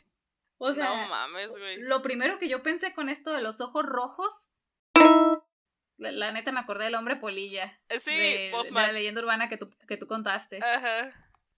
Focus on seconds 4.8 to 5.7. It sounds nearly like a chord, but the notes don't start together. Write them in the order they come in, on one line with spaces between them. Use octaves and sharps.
E4 D#4 E5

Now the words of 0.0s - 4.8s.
O sea, no mames, güey. Lo primero que yo pensé con esto de los ojos rojos,